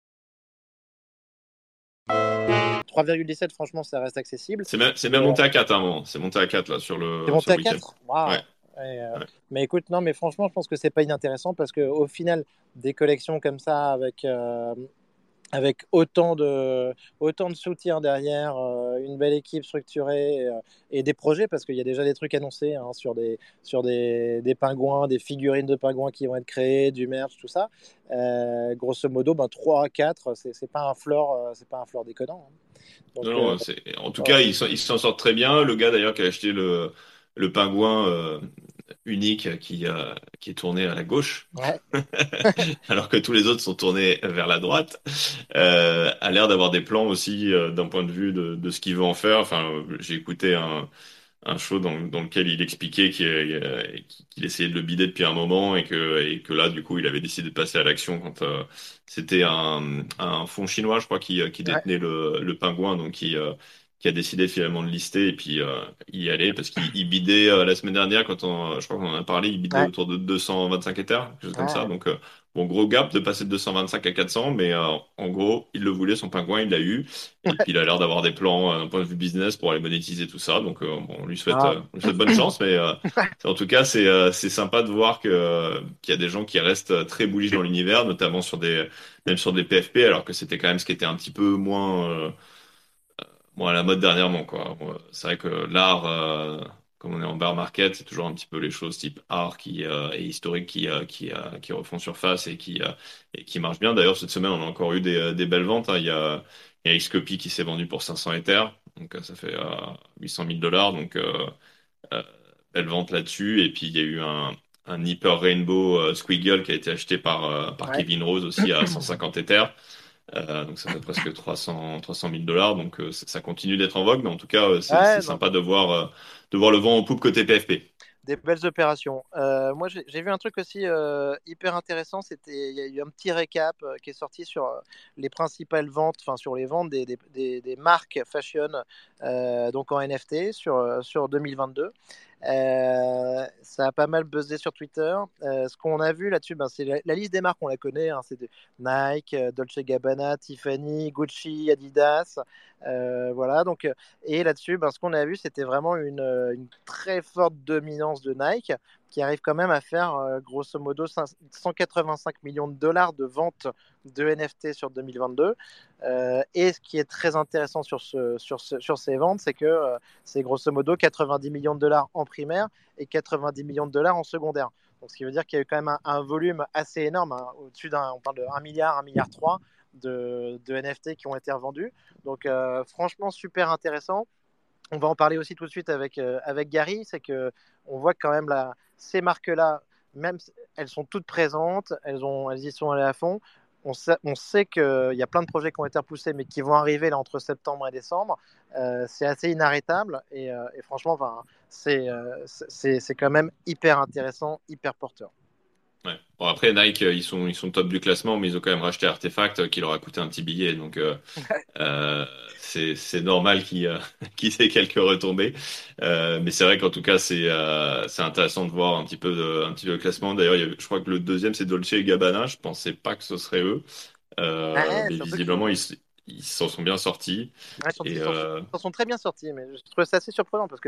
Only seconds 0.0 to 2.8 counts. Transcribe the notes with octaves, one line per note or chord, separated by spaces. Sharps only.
A2 B3 C5 E5
A#2 G#3 G4 F#6